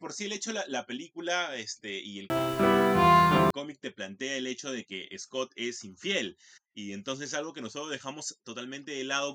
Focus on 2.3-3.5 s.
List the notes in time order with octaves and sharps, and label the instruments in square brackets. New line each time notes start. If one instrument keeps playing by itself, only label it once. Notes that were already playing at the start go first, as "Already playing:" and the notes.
Already playing: [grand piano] C3 [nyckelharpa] E4
[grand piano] G3 B3 [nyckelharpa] E4
[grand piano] E2 [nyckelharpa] F4
[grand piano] D3 G3 C4 E4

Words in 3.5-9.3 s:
cómic te plantea el hecho de que Scott es infiel. Y entonces algo que nosotros dejamos totalmente de lado